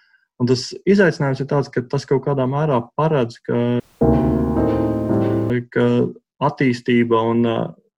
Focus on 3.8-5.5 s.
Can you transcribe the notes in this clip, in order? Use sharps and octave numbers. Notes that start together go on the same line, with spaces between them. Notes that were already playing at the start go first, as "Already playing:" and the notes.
D2 C3 D#3 A#3
A2 A3 C4 D#4
A2 G3 C4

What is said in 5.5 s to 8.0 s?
ka attīstība un